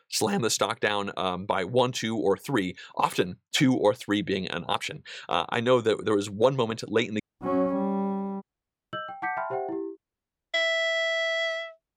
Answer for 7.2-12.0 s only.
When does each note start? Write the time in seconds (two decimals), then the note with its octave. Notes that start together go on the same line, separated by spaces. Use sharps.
7.42 F#3 C#4
7.74 G3
8.93 D#5 E6 G6 F#7
9.08 G5
9.22 F#5 A5 D6 G6 B6 C#7
9.37 E5 G5 A5 B5 C6 F6
9.50 G4 C5 E5 F#5 G5
9.69 E4 G4
10.54 E5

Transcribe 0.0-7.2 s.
slam the stock down um, by one, two, or three, often two or three being an option. Uh, I know that there was one moment late in the